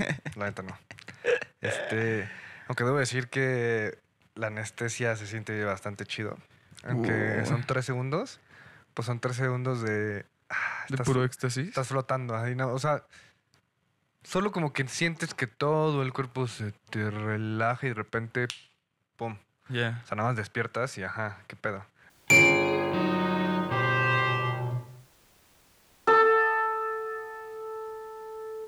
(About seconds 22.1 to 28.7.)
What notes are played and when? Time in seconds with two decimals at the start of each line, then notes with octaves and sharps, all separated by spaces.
22.30 G1 C#4 G#4 C7 D7
22.93 F#3 D#4
23.71 B2 G4 C5
26.07 A4 D#6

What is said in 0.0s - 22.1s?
La neta no. Este, aunque debo decir que la anestesia se siente bastante chido. Aunque Uh. son tres segundos, pues son tres segundos de. ah, ¿De puro éxtasis? estás flotando. Ahí no, o sea, solo como que sientes que todo el cuerpo se te relaja y de repente, pum. Ya. O sea, nada más despiertas y ajá, qué pedo.